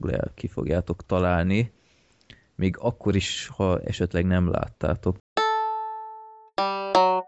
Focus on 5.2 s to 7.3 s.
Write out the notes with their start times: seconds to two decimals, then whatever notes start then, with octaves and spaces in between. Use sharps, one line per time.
5.37 A4
6.58 G3
6.95 F#3